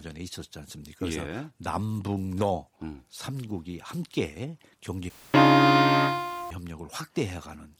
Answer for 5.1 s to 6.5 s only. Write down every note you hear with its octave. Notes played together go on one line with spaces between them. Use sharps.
C#3 D4 D#4 F4